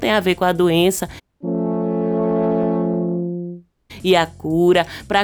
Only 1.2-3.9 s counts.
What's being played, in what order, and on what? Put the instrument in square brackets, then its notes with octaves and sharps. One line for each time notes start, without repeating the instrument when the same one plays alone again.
[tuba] F3 [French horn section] A3 C#4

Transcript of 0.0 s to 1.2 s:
tem a ver com a doença